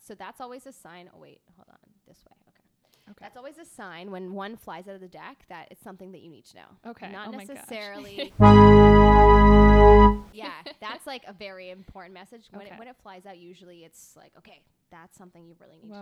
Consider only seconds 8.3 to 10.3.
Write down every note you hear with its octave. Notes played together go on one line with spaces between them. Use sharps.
G#1 G#3 G#4 B5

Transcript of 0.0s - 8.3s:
So that's always a sign. Oh wait, hold on. This way. Okay. Okay. That's always a sign when one flies out of the deck that it's something that you need to know. Okay. Not Oh my gosh. necessarily.